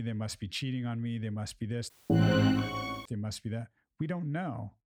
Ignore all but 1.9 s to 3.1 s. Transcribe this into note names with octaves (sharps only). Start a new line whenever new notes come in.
A1 G#2 C4 F#6
C#6